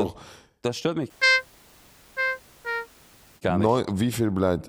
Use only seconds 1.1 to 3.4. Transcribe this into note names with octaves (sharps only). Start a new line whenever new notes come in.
C5
C5
A#4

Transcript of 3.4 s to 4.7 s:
gar nicht. neun, wie viel bleibt?